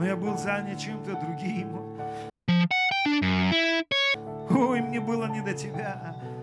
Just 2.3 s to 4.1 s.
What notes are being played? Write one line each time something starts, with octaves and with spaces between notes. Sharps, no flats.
F3
F#5
G5
D4
F#2
E4
C#5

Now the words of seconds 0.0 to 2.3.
я был занят чем-то другим,